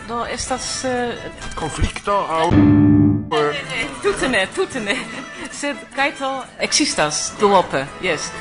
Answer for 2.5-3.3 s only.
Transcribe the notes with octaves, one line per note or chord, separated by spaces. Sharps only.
D#1 D2 G#2 D4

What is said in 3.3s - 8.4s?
Eh? Tute ne, tute ne sed kaito existas duope, yes.